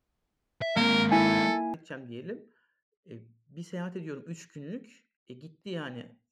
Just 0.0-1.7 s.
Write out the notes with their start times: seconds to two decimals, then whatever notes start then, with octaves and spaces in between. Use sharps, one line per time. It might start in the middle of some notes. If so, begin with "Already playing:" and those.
0.62 E5
0.76 G#3 A#3 C4 A#4
1.11 E4 A4 G#5